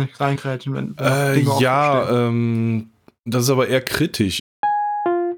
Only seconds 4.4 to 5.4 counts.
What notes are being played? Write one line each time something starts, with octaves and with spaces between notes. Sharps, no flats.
G#5
F4